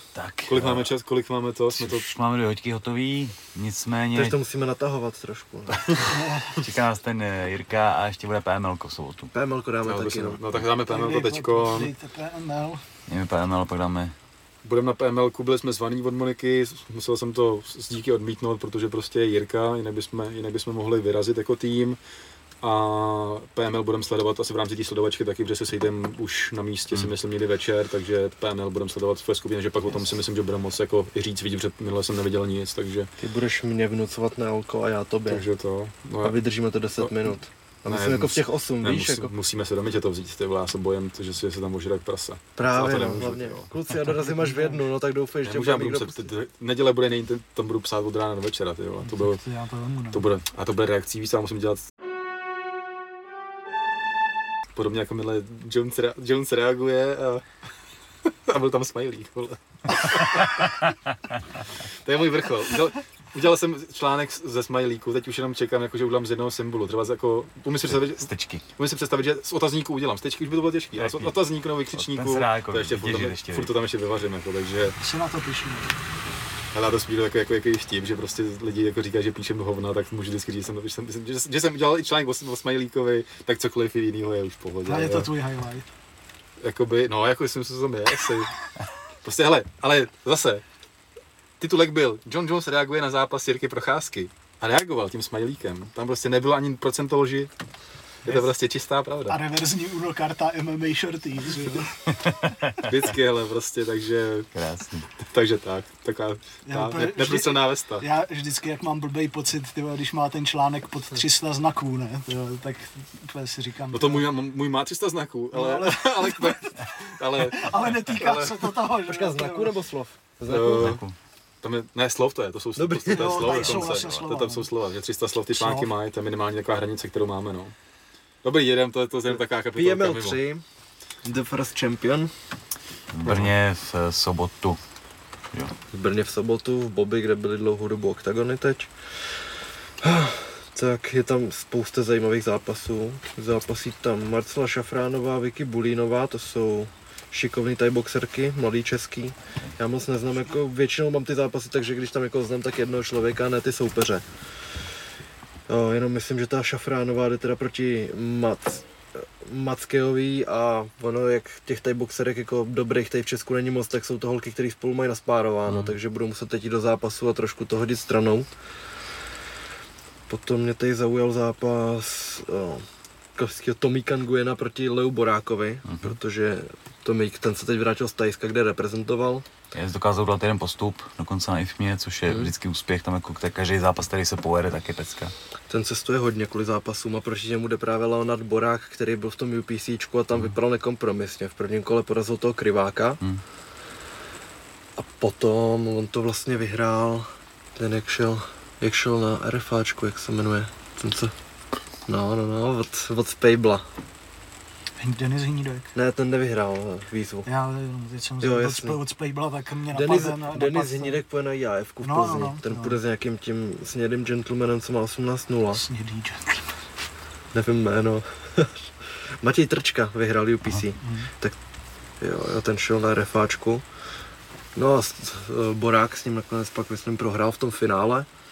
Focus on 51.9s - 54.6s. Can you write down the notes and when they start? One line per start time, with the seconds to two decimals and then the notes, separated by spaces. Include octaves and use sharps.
52.02 F#4
53.26 G4
53.70 A5